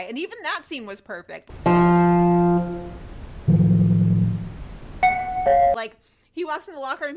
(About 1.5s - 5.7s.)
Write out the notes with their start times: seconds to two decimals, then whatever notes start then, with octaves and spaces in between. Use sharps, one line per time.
1.66 F3
3.48 A2 D#3 F3 F#3
5.03 F#5 C#7
5.46 C#5 F5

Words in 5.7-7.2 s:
Like, he walks in the locker room.